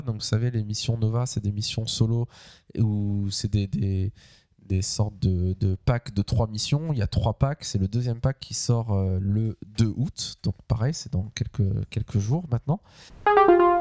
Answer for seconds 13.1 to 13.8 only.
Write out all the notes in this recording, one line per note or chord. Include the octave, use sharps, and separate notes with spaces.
G#4
G4
F4
F4